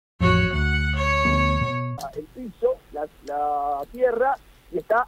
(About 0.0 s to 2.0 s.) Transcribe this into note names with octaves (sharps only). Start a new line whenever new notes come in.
A1 F2 F#4 C#5
D2 F#5
C#5
D2 B3
B2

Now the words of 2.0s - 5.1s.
el piso, la, tierra, y está